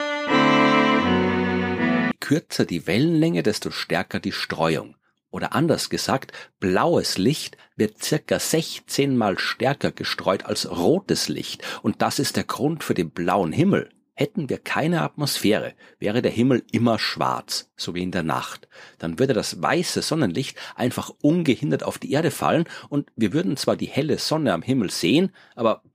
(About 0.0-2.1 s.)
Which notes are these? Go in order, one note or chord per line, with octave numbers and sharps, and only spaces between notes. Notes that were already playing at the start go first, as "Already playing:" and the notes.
Already playing: D4
D3 A3 C4 E4
F#2 F#3 B3
A2 E3 B3